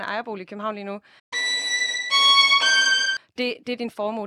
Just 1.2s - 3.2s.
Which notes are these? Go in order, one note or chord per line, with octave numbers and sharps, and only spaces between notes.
B6
C#6
G6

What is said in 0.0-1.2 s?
en ejerbolig i København lige nu.